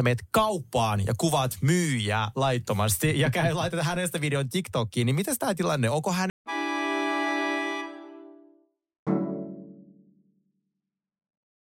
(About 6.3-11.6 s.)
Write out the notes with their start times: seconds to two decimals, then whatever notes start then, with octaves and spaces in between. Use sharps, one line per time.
6.48 D4 E4 G4 G#5 B5 D6
9.07 D3 F#3 G3 A3 C#4 E4